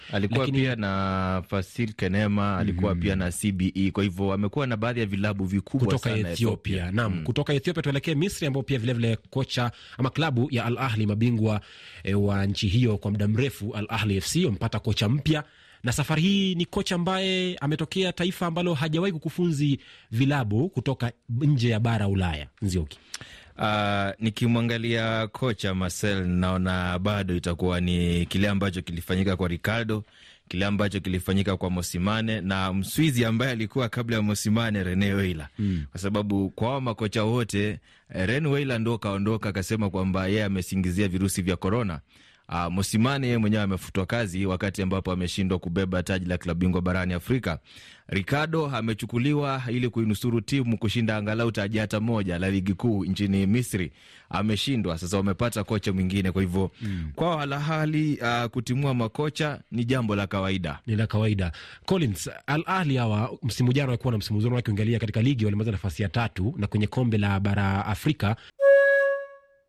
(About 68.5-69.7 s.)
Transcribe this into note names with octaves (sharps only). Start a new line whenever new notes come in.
C#5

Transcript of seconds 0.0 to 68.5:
Alikuwa Lakini... pia na Fasil Kenema alikuwa mm -hmm. pia na CBE, kwa hivyo amekuwa na baadhi ya vilabu vikubwa kutoka sana Ethiopia. Naam, mm. kutoka Ethiopia tuelekee Misri ambao pia vilevile vile kocha ama klabu ya Al Ahli mabingwa e, wa nchi hiyo kwa muda mrefu Al Ahli FC wamepata kocha mpya na safari hii ni kocha ambaye ametokea taifa ambalo hajawahi kukufunzi vilabu kutoka nje ya bara Ulaya. Nzioki. Uh, nikimwangalia kocha Marcel naona bado itakuwa ni kile ambacho kilifanyika kwa Ricardo, kile ambacho kilifanyika kwa Mosimane na Mswizi ambaye alikuwa kabla ya Mosimane, Rene Weiler mm. kwa sababu kwa makocha wote Rene Weiler ndo kaondoka akasema kwamba yeye amesingizia virusi vya korona. Uh, Mosimane yeye mwenyewe amefutwa kazi wakati ambapo ameshindwa kubeba taji la klabu bingwa barani Afrika. Ricardo amechukuliwa ili kuinusuru timu kushinda angalau taji hata moja la ligi kuu nchini Misri, ameshindwa. Sasa wamepata kocha mwingine, kwa hivyo mm. kwao Al Ahly uh, kutimua makocha ni jambo la kawaida, ni la kawaida. Collins, Al Ahli hawa msimu jana walikuwa na msimu mzuri, wakiangalia katika ligi walimaliza nafasi ya tatu, na kwenye kombe la bara Afrika